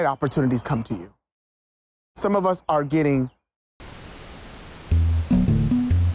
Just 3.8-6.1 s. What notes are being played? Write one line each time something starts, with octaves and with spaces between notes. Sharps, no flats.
E2
D1 F#3 B3
E1 A2 D3 A3
B3
F2